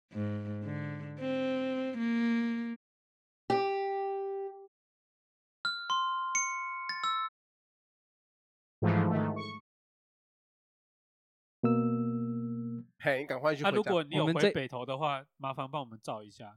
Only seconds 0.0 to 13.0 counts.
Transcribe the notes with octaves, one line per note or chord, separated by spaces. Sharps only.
G#2
D3
C4
A#3
G4
F6
C6
C#7
A6
E6
G#2 E3 F3 A3
G#2 D#3 A3
C#6
B2 A#3 E6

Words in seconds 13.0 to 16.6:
嘿，你赶快去。那如果你有回北投的话，麻烦帮我们照一下。